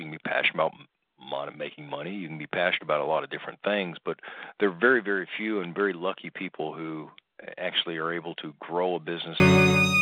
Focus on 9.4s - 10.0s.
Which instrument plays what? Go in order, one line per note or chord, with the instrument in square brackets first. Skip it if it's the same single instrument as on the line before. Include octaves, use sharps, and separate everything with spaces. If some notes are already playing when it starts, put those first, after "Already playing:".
Already playing: [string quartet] F#2 D3 F#3 D#6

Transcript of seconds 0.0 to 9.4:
You can be passionate about making money. You can be passionate about a lot of different things, but there are very, very few and very lucky people who actually are able to grow a business